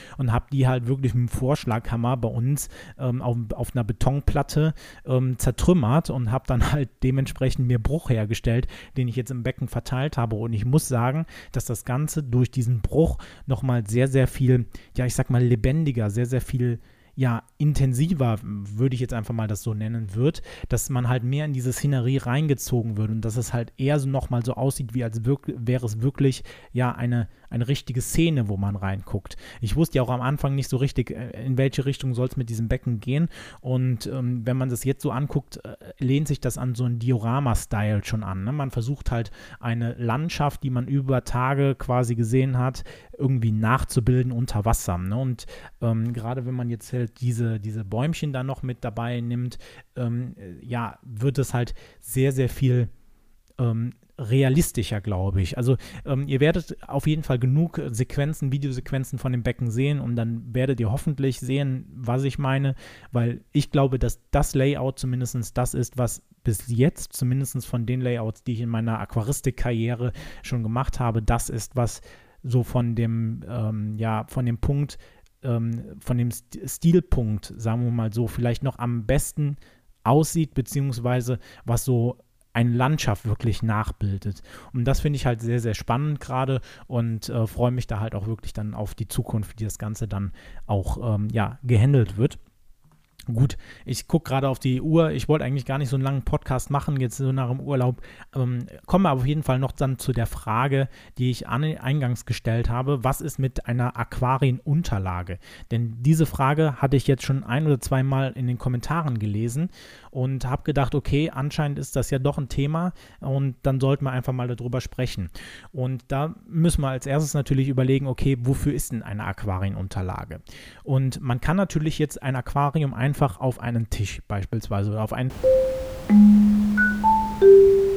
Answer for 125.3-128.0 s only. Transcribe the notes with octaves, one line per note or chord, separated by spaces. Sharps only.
C5
G#3
F#6
A5
G4